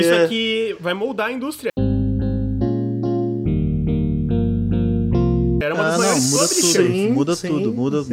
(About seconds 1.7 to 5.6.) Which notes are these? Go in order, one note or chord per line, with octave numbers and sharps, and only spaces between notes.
G#1 G#2 G3 C4
G#1 G#2 G3 C4
A#2 G#3 C#4 F4
A#2 G#3 C#4 F4
G1 F2 D#3 G3 A#3
G1 F2 D#3 G3 A#3
G1 G2 F3 A#3
G1 G2 F3 A#3
C2 C3 F3 A#3 F4